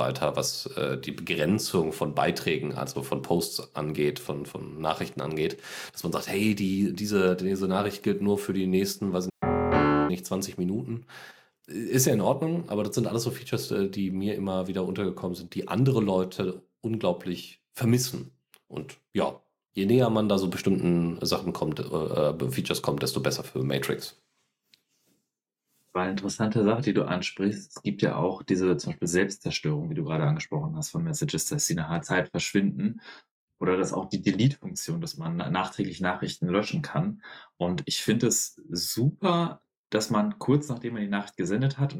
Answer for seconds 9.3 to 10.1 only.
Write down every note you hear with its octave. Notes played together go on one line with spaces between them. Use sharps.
E1
D2 D3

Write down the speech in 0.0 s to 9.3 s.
weiter, was äh, die Begrenzung von Beiträgen, also von Posts angeht, von von Nachrichten angeht, dass man sagt, hey, die diese diese Nachricht gilt nur für die nächsten, weiß ich